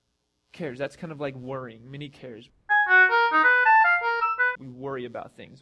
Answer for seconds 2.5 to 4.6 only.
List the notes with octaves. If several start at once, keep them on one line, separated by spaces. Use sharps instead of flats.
G#5
F#4
A#4
D#4
B4
A5
F5
A#4
E6
B4